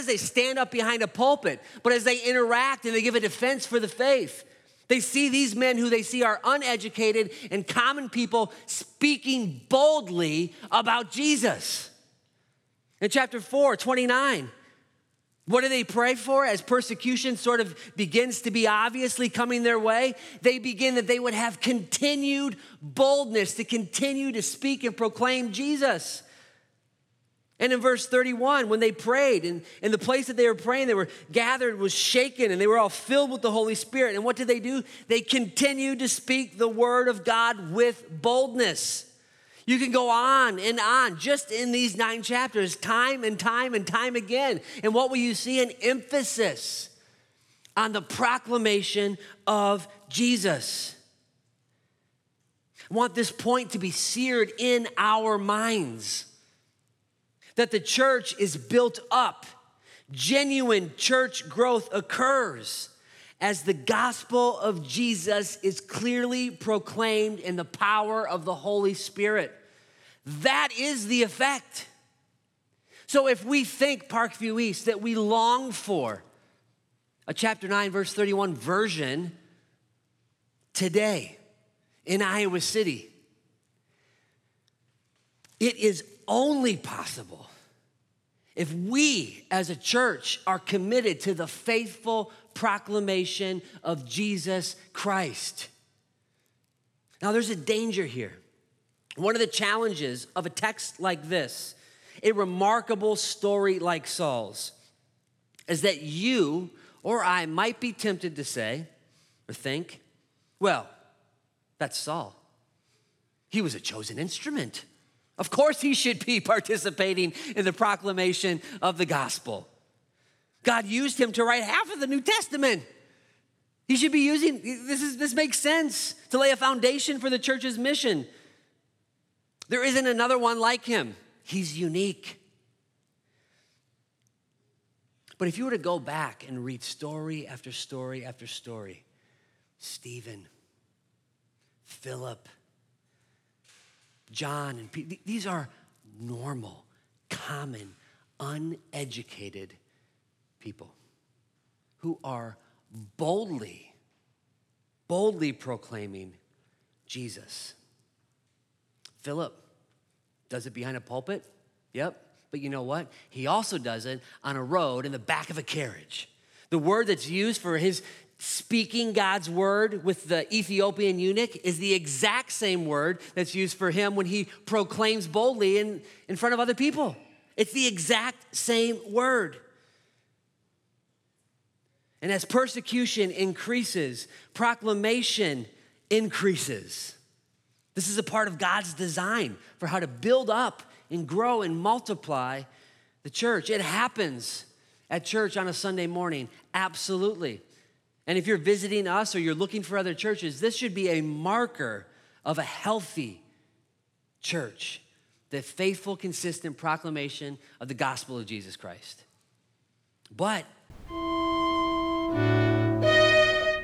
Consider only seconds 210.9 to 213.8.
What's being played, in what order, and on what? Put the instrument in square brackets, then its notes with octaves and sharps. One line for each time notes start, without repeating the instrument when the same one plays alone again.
[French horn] E4 [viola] C6
[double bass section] A2 [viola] D4 F#4
[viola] F#4 [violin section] D#5